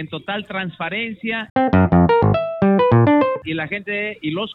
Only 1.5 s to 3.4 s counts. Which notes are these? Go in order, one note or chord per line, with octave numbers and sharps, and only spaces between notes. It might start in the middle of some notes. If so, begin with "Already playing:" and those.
C4
F#2
F2
A#4
G#1
E5
G3
B4
A#2
D4
C5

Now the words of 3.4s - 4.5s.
y la gente y los